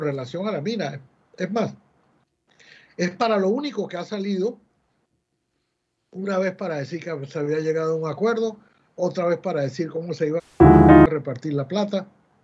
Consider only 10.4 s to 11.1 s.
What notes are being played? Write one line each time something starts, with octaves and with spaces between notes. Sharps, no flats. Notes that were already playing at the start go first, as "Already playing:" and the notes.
D#2 D3 F3 G#3 E4 F#4
D#4 F4